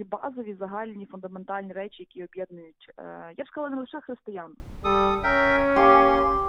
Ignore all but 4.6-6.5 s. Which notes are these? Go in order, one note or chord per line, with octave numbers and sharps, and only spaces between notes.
G3 A4 D#6
C#4 A#4 E5 G5
A#3 G4 C6